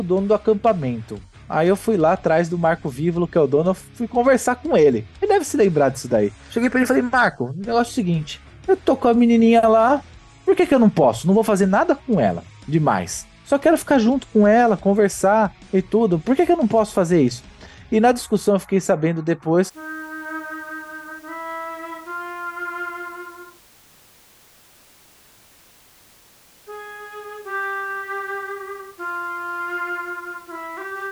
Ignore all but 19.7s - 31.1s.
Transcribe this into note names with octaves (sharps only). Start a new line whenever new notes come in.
D#4
D#4
E4
F4
G#4
G4
F4
F4
E4
G4
G4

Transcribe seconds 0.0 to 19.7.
dono do acampamento. Aí eu fui lá atrás do Marco Vívolo, que é o dono, fui conversar com ele. Ele deve se lembrar disso daí. Cheguei pra ele e falei, Marco, o negócio é o seguinte, eu tô com a menininha lá, por que que eu não posso? Não vou fazer nada com ela demais. Só quero ficar junto com ela, conversar e tudo. Por que que eu não posso fazer isso? E na discussão eu fiquei sabendo depois